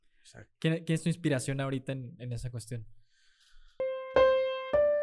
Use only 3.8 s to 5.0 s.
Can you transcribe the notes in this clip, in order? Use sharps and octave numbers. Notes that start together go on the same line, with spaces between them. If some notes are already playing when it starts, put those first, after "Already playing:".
Already playing: C5
C5
D5